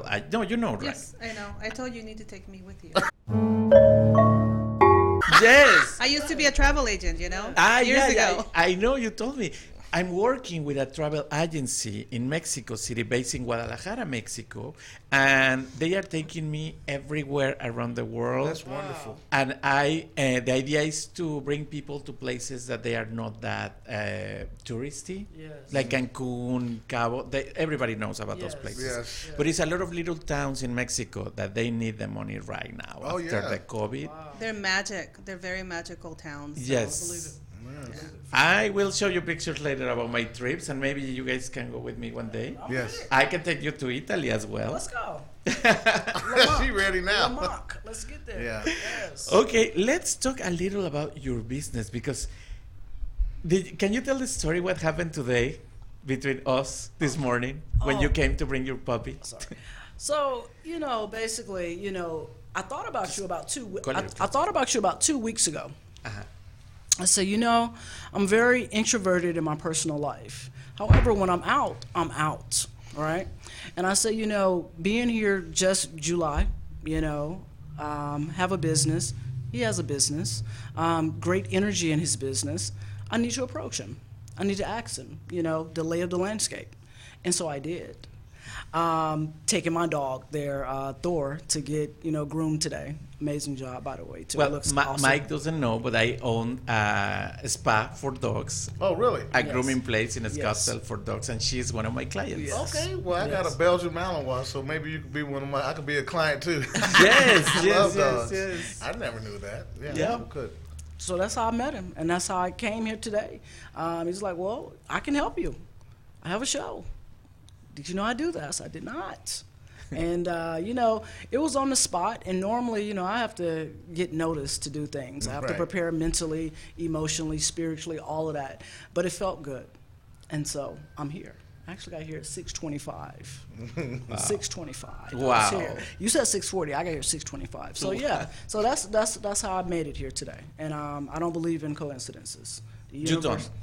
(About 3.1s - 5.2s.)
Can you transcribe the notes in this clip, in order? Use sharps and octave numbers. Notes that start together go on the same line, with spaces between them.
G#2 A3
D2 A2 C#5 D#5
E5 C#6
F#2 F4 G4 G#5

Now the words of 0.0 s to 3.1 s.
I no, you know, right? Yes, I know. I told you you need to take me with you.